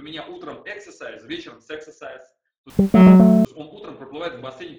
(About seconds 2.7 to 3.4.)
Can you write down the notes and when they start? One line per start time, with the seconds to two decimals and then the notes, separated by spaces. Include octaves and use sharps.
2.79 G3
2.94 F#3 A3
3.06 G#3
3.19 A3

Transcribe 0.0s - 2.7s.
у меня утром exercise, вечером sex. То